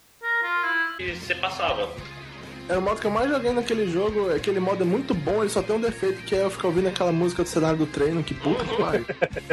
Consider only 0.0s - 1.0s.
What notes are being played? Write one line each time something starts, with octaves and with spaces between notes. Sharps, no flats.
A#4
F4
E4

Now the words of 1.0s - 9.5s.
você passava. É o modo que eu mais joguei naquele jogo. Aquele modo é muito bom, ele só tem um defeito que é eu ficar ouvindo aquela música do cenário do treino, que puta que pariu.